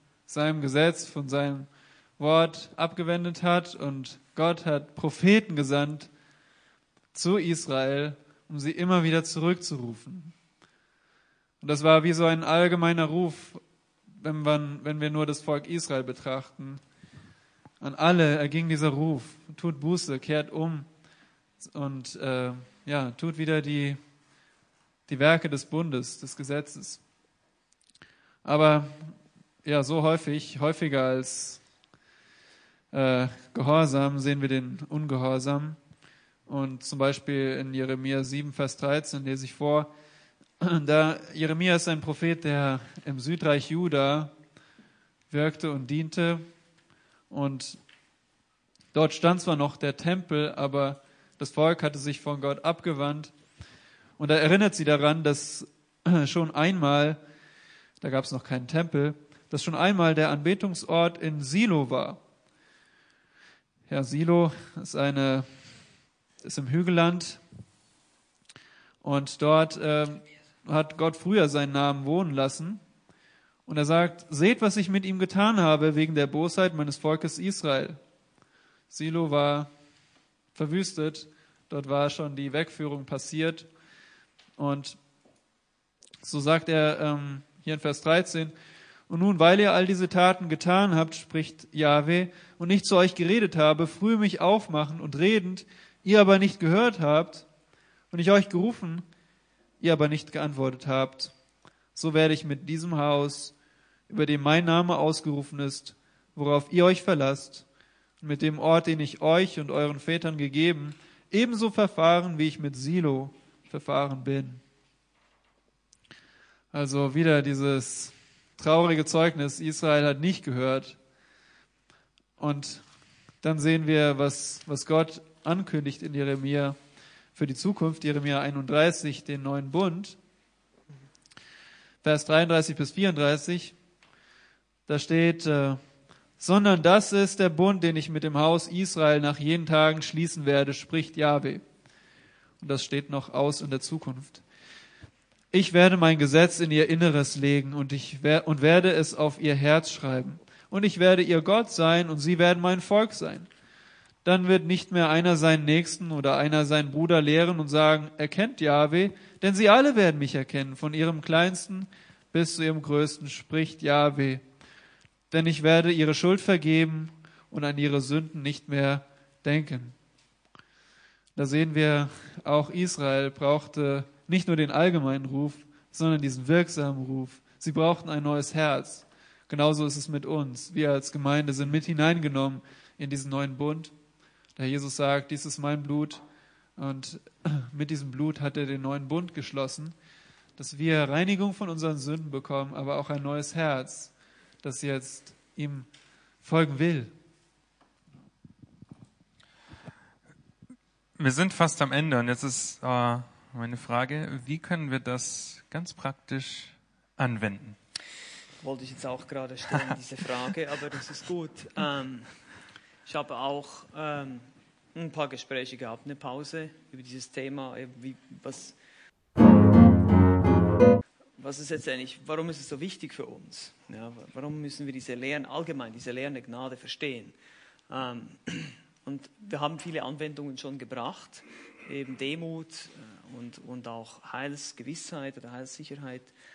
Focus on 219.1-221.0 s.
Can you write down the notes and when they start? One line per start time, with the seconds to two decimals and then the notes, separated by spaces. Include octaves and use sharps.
219.37 F2 G#2 F3 A#3 D#4 A#4 C#5
219.72 F2 D#3 A#3 F4
220.08 F#2 D#3 G#3 D#4
220.44 F2 G#2 F#3 C#4 G#4
220.80 A#2 G#3 B3 F4 B4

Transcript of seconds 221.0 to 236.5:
was ist letztendlich, warum ist es so wichtig für uns? Ja, warum müssen wir diese Lehren allgemein, diese Lehren der Gnade verstehen? Ähm, und wir haben viele Anwendungen schon gebracht, eben Demut äh, und, und auch Heilsgewissheit oder Heilssicherheit,